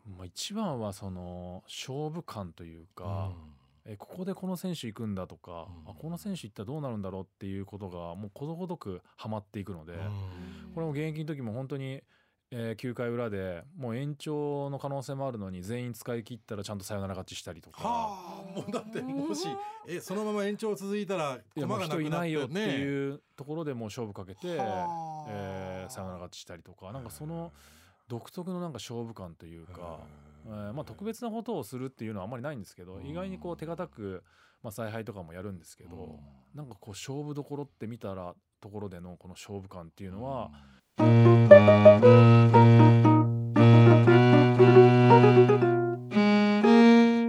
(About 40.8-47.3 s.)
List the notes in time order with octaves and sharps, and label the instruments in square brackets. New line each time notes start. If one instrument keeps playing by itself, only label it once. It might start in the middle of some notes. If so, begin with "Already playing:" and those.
[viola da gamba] A#2 [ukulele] D#4
[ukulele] F4
[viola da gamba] G#2 [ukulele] D5
[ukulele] D#5
D#5
[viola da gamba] A#2 [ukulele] B4
[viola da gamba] A#2 [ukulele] A#4
[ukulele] D#4
D#4
[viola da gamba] A#2 [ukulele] D4
[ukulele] D#4
F4
D#4
[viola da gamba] B2 [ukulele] F4
[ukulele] D4
[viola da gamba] B2 [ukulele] F#4
[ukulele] F4
F#4
A#4
G#4
F#4
G#4
F4
[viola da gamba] G#3
[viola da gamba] A#3 [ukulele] G#4